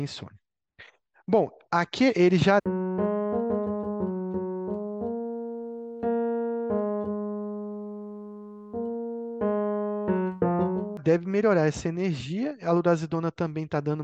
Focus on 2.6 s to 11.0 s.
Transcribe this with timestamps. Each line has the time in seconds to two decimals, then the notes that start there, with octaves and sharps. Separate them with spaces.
2.66 F#3
2.98 G#3
3.32 A#3
3.50 G#3
3.66 G#3
3.83 G#3
4.00 F#3
4.34 F#3
4.67 G#3
5.01 A#3
6.03 A#3
6.70 G#3
7.04 G#3
8.73 A#3
9.41 G#3
10.08 F#3
10.42 F3
10.59 F#3
10.76 G#3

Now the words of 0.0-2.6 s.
insônia. Bom, aqui ele já